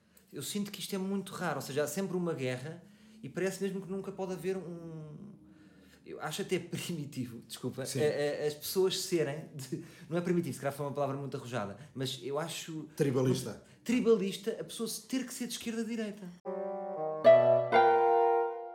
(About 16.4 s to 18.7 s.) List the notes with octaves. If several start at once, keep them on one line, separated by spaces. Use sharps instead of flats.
F#3 G3
D#3
B2 D5 E5
F4 A#4 B4 F5 G5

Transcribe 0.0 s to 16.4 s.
Eu sinto que isto é muito raro, ou seja, há sempre uma guerra e parece mesmo que nunca pode haver um. Eu acho até primitivo, desculpa, a, a, as pessoas serem. De, não é primitivo, se calhar foi uma palavra muito arrojada, mas eu acho. Tribalista. Tribalista, a pessoa ter que ser de esquerda-direita.